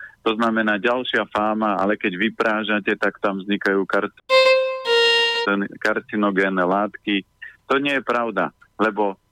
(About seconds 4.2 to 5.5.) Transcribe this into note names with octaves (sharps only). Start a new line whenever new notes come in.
C5
A#4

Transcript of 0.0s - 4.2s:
to znamená ďalšia fáma, ale keď vyprážate, tak tam vznikajú